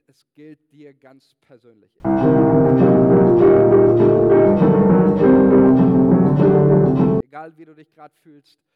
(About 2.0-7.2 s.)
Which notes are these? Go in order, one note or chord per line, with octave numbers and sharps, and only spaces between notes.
C2
C3 D#3
C2
C3 D#3
C3
F#3 A#3 D#4 G4
C3
F#3 A#3 D#4 G4
A#2
G3 A#3 D#4 G4
A#2
G3 A#3 D#4 G4
A#2
A3 D#4 G4
A#2
A3 D#4 G4
G2
D#3 F#3 A3
G2
D#3 F#3 A3
G2
D#3 G3 C4
G2
D#3 G3 C4
C3
F#3 A3
C3
F#3 A3
D3
F#3 A3 D4 G4
D3
F#3 A3 D4 G4
C3
F#3 A3